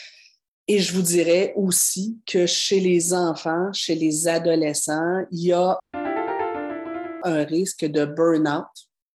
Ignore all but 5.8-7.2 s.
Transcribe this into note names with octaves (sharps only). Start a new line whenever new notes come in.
D4 F4
E4 G4
F4 A4
G4 A#4
F4 A4
D4 F4
E4
E4
F4
E4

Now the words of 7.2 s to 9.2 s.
un risque de burn-out